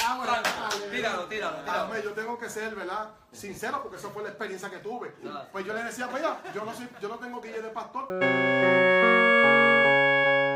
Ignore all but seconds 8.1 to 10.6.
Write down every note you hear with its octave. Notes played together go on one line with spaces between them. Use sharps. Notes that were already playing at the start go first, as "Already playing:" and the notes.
Already playing: F#3
C3 C#5
F#3
A#3
C#3
C#3
C#3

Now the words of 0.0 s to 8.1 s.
Ah, bueno, tíralo, tíralo, Ah, tíralo. yo tengo que ser, ¿verdad? Sincero, porque esa fue la experiencia que tuve. Pues yo le decía, pues ya, yo no, soy, yo no tengo guille de pastor,